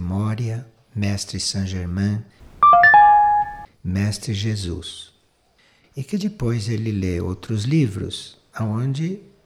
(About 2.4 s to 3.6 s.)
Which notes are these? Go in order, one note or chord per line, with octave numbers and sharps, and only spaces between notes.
D6
F5
A6
G#5